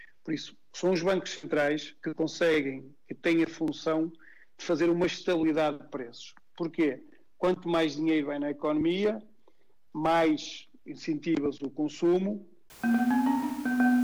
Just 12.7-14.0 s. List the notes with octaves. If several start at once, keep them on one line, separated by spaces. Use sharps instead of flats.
A#3
B3
C4
C#4
D4
B3
B3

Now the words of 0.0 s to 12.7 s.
Por isso, são os bancos centrais que conseguem, que têm a função de fazer uma estabilidade de preços. Porquê? Quanto mais dinheiro vai na economia, mais incentivas o consumo,